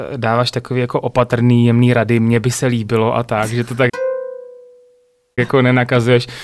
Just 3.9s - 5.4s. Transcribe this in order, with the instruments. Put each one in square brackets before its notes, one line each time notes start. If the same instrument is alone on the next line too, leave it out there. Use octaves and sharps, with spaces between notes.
[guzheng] B4 C5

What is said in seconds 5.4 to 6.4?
jako nenakazuješ.